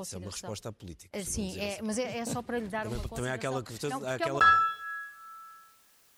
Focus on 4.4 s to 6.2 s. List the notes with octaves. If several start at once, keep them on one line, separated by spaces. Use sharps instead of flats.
E6 G#6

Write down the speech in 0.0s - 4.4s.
Isso é uma resposta à política. Uh, sim, é, assim. mas é, é, só para lhe dar também, uma Também há aquela, não, há aquela